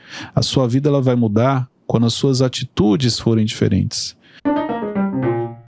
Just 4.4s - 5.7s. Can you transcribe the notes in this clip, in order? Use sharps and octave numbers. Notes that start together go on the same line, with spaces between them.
D4
D#4
A#3
G#3
G3
C3
A#2